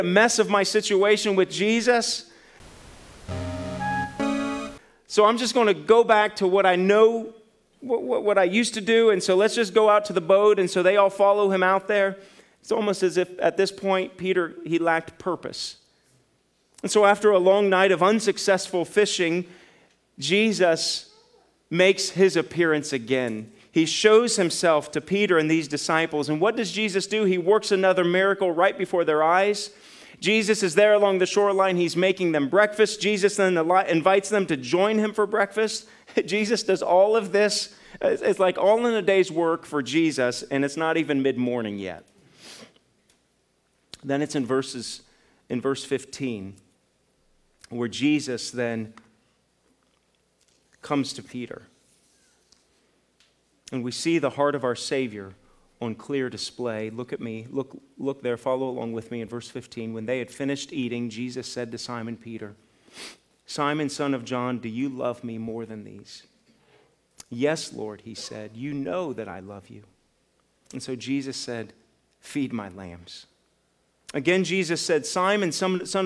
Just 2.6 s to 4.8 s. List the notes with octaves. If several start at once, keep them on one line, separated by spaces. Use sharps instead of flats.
F#2 C3 D#5
G#5
A3 C#4 D5 D#6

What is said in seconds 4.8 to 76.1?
so I'm just going to go back to what I know, what, what, what I used to do, and so let's just go out to the boat. And so they all follow him out there. It's almost as if at this point, Peter, he lacked purpose. And so, after a long night of unsuccessful fishing, Jesus makes his appearance again. He shows himself to Peter and these disciples. And what does Jesus do? He works another miracle right before their eyes. Jesus is there along the shoreline. He's making them breakfast. Jesus then invites them to join him for breakfast. Jesus does all of this. It's like all in a day's work for Jesus, and it's not even mid morning yet. Then it's in verses in verse 15 where Jesus then comes to Peter. And we see the heart of our Savior on clear display. Look at me. Look, look there. Follow along with me in verse 15. When they had finished eating, Jesus said to Simon Peter, Simon, son of John, do you love me more than these? Yes, Lord, he said. You know that I love you. And so Jesus said, Feed my lambs. Again, Jesus said, Simon, son